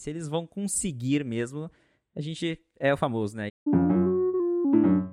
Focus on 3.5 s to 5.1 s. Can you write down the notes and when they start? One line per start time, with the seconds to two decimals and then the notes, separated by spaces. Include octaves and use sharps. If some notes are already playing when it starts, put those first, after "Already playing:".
3.66 D4
3.72 F2 C#4
3.85 F#2 D4
3.95 F4
4.06 F#4
4.33 F#4
4.40 F4
4.64 C#4
4.73 A2 D4
4.84 F#2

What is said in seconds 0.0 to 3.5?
Se eles vão conseguir mesmo, a gente é o famoso, né?